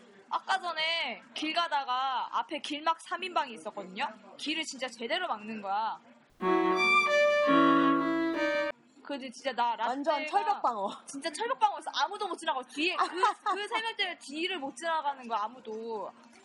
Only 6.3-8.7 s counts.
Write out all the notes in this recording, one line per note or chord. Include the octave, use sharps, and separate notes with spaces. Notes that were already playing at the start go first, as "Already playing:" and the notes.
F#3 E4
D6
D5
E3 C#4
E4
D#4 D5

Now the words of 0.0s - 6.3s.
아까 전에 길 가다가 앞에 길막 3인방이 있었거든요. 길을 진짜 제대로 막는 거야.